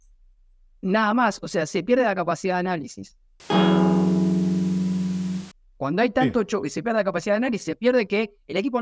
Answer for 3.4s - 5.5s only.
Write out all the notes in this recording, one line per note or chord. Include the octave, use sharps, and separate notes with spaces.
F#2 E3 G#4